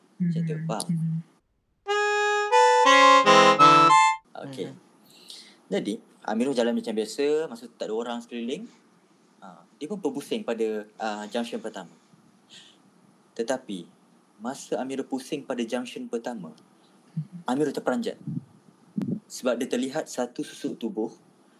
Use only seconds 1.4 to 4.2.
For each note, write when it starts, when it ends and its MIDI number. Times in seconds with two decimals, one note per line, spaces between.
1.89 2.46 68
2.52 2.82 71
2.52 2.82 81
2.85 3.19 61
2.85 3.19 72
3.26 3.51 52
3.26 3.51 56
3.26 3.51 60
3.59 3.87 50
3.59 3.87 52
3.59 3.87 88
3.89 4.09 81
3.89 4.09 84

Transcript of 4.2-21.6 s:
Okay. Jadi, Amirul jalan macam biasa, masa tu tak ada orang sekeliling. Uh, dia pun berpusing pada uh, junction pertama. Tetapi, masa Amirul pusing pada junction pertama, Amirul terperanjat. Sebab dia terlihat satu susuk tubuh